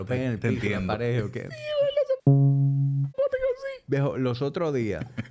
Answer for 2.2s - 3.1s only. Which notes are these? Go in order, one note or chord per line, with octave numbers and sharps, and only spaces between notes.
C#3